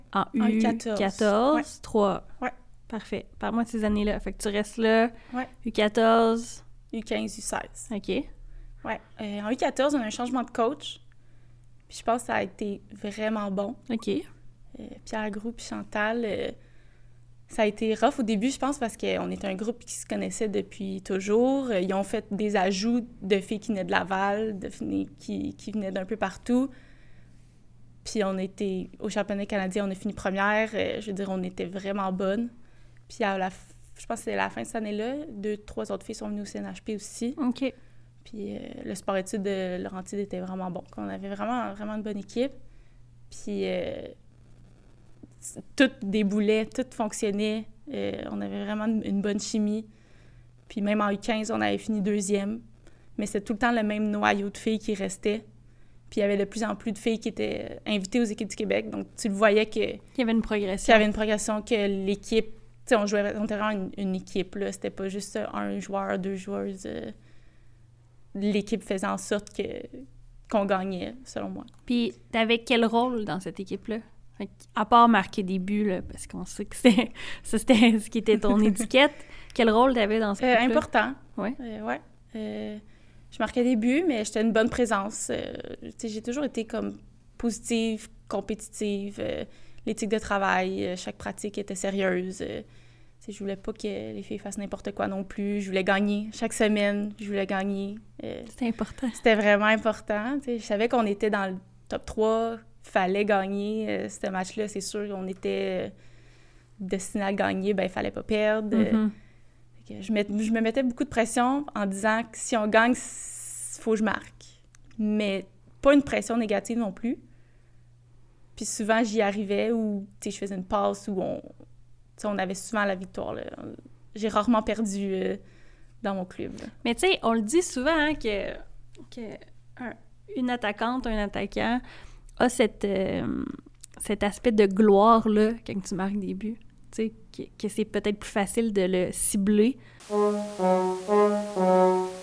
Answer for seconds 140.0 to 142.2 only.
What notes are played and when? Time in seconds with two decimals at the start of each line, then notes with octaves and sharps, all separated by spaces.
140.11 G#3
140.59 F#3
141.08 G#3
141.56 F#3